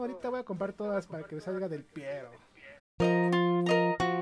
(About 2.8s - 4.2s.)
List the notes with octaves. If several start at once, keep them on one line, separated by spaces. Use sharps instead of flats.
F3 A#4 D#5 A#5
F4
A#4 D#5 A#5
F3 F#4